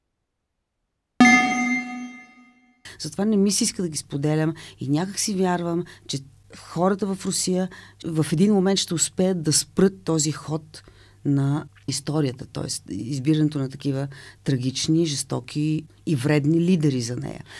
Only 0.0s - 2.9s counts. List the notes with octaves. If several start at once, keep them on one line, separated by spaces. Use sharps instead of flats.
B3 C7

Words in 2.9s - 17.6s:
Затова не ми се иска да ги споделям и някак си вярвам, че хората в Русия в един момент ще успеят да спрат този ход на историята, т.е. избирането на такива трагични, жестоки и вредни лидери за нея.